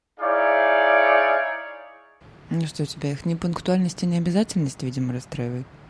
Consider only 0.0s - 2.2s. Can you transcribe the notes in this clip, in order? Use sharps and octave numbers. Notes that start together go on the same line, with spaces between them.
D#4 E4 G#4 C#5 D5 F5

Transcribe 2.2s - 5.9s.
Ну что, у тебя их непунктуальность и необязательность, видимо, расстраивает?